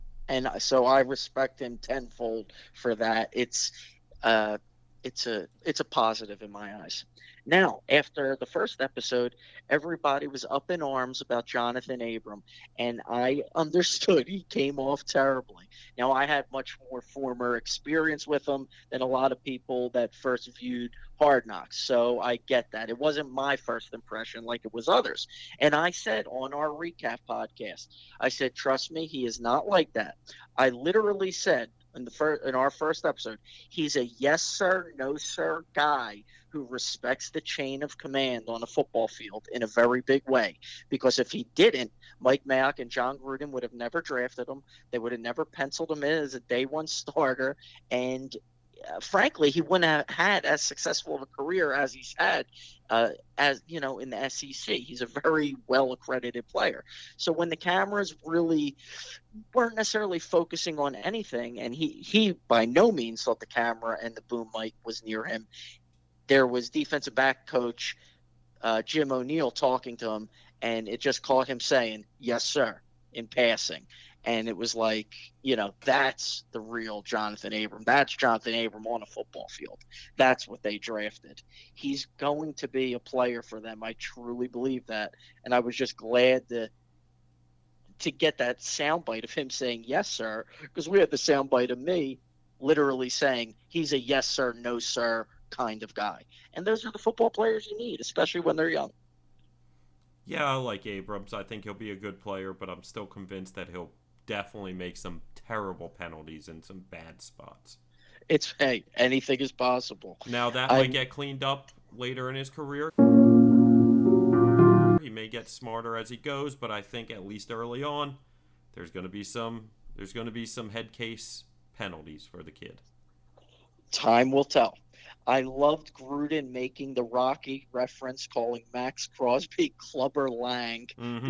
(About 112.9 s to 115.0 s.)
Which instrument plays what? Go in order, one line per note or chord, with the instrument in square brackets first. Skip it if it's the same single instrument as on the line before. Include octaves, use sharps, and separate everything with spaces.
[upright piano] A#2 [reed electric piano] A#3 C#4
[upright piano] A#2
A#2
A#2
F#3
A#2
[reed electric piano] D#3 F#3 [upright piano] F4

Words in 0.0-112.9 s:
And so I respect him tenfold for that. It's uh, it's a it's a positive in my eyes. Now, after the first episode, everybody was up in arms about Johnathan Abram, and I understood he came off terribly. Now, I had much more former experience with him than a lot of people that first viewed Hard Knocks, so I get that. It wasn't my first impression like it was others. And I said on our recap podcast, I said, trust me, he is not like that. I literally said, in the first in our first episode, he's a yes sir, no sir guy who respects the chain of command on a football field in a very big way. Because if he didn't, Mike Mayock and Jon Gruden would have never drafted him. They would have never penciled him in as a day one starter. And frankly, he wouldn't have had as successful of a career as he's had, uh, as you know, in the SEC. He's a very well accredited player. So when the cameras really weren't necessarily focusing on anything, and he he by no means thought the camera and the boom mic was near him. There was defensive back coach uh, Jim O'Neil talking to him, and it just caught him saying "Yes, sir" in passing and it was like you know that's the real johnathan abram. That's johnathan abram on a football field. That's what they drafted. He's going to be a player for them. I truly believe that. And i was just glad to to get that soundbite of him saying yes sir because we had the soundbite of me literally saying he's a yes sir no sir kind of guy. And those are the football players you need especially when they're young. Yeah, I like Abrams. I think he'll be a good player, but I'm still convinced that he'll definitely make some terrible penalties in some bad spots. It's hey, anything is possible. Now that I, might get cleaned up later in his career.